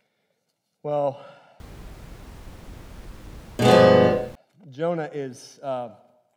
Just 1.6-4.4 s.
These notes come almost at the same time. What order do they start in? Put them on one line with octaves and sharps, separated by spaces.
B2 G#3 B3 F3 G2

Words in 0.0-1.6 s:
Well,